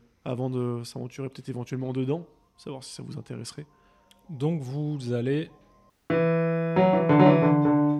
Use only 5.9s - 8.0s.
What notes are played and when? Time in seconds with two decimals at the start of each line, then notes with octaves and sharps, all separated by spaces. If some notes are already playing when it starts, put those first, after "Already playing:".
6.10 E3
6.76 F#3
6.93 E3
7.09 D3
7.19 F#3
7.26 E3
7.42 D3
7.65 D3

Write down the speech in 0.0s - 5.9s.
avant de s'aventurer peut-être éventuellement dedans, savoir si ça vous intéresserait. Donc vous allez